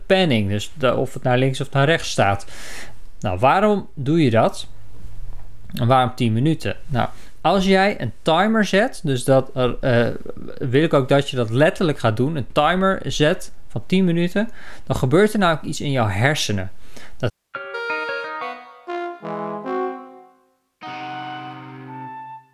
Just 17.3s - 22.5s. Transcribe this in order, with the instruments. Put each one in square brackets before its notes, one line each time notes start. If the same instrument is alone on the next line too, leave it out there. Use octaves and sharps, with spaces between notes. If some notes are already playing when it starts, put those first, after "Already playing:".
[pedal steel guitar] G4 C#5 F6
[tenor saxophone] A#4
[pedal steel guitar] D#4
C#5
D#4
[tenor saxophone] B3 [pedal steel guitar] F5 F#5 C#6
[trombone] F4
[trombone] E3 [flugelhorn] G#3
[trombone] C4 [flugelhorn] F#4
[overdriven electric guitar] C3 D#4 [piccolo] F#5
[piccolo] A5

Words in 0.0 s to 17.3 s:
panning. Dus de, of het naar links of naar rechts staat. Nou, waarom doe je dat? En waarom 10 minuten? Nou, als jij een timer zet, dus dat uh, wil ik ook dat je dat letterlijk gaat doen, een timer zet van 10 minuten, dan gebeurt er namelijk iets in jouw hersenen. Dat